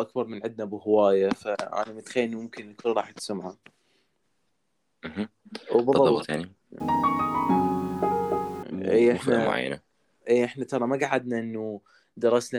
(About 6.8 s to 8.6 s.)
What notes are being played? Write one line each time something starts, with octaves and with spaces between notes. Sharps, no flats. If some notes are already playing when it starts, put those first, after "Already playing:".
Already playing: F2 D#3 G#3 B3 G#5
A#5
C#6
D#6
B5
F2 C#3 F#3 G#5
G#4
A#4
G#4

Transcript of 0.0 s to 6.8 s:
أكبر من عندنا بهواية فأنا متخيل ممكن الكل راح تسمعه. وبالضبط. بالضبط يعني.